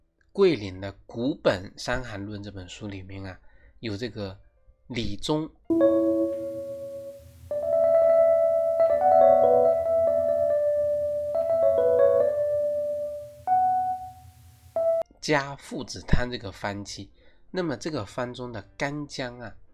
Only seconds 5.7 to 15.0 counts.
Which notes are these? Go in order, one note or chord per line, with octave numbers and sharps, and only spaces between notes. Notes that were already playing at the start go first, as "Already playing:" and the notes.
Already playing: E4
C#5
D5
E5
E5
E5
E5
D5
E5
E5
D5
F#5
E5
C#5
B4
E5
E5
D5
D5
D5
E5
E5
C#5
B4
C#5
D5
F#5
E5